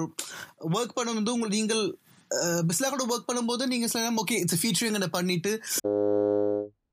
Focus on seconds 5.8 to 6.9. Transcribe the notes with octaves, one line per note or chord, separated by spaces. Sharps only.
G#2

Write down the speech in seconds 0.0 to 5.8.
ஒரு ஒர்க் பண்ணும்போது உங்களுக்கு நீங்கள் பிஸ்லா கூட ஒர்க் பண்ணும்போது நீங்க சில நேரம் ஓகே இட்ஸ் ஃபீச்சரிங் பண்ணிட்டு